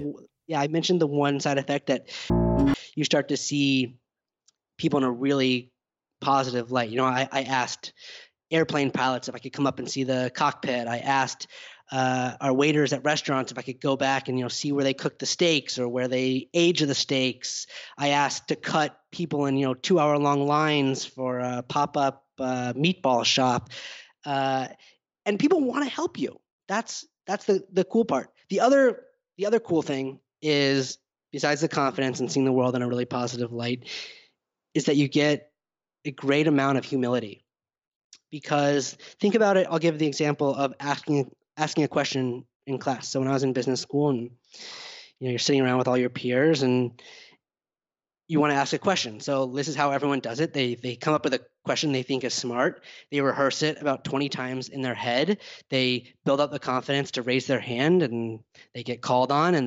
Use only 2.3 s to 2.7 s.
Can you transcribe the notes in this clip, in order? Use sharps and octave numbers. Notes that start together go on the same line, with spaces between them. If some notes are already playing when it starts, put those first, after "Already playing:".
Already playing: A#1 A#2 F3
C#3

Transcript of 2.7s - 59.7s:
you start to see people in a really positive light. You know, I, I asked airplane pilots if I could come up and see the cockpit. I asked uh, our waiters at restaurants if I could go back and you know see where they cook the steaks or where they age the steaks. I asked to cut people in you know two hour long lines for a pop up uh, meatball shop, uh, and people want to help you. That's that's the the cool part. The other the other cool thing is besides the confidence and seeing the world in a really positive light is that you get a great amount of humility because think about it i'll give the example of asking asking a question in class. So when i was in business school and you know you're sitting around with all your peers and you want to ask a question. So this is how everyone does it. They they come up with a question they think is smart. They rehearse it about 20 times in their head. They build up the confidence to raise their hand and they get called on and